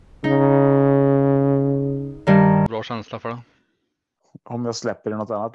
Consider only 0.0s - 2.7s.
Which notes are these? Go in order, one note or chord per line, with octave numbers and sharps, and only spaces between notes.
C#3 D#4
G2 D#3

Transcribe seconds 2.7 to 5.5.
bra känsla för det. Om jag släpper i något annat